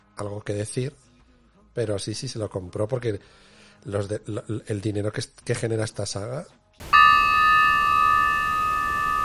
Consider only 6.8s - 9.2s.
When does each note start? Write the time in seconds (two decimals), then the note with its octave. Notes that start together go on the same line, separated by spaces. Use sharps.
6.93 D6 D#6 A6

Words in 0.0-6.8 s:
algo que decir, pero sí, sí, se lo compró porque los de- lo- el dinero que, que genera esta saga